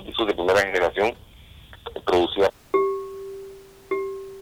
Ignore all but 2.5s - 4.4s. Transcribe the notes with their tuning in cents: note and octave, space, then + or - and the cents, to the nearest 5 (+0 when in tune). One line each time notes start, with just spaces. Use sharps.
G4 -10
G4 -15